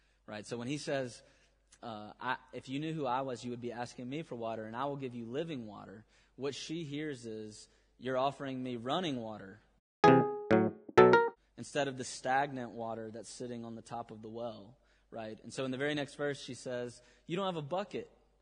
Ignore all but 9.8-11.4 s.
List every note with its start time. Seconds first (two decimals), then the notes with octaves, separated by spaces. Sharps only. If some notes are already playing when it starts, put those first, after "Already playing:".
10.04 C3 E3 G#4
10.51 A2 F#3
10.98 B2 F#3 A4
11.13 A#4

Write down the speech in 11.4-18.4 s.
instead of the stagnant water that's sitting on the top of the well, right? And so in the very next verse, she says, You don't have a bucket.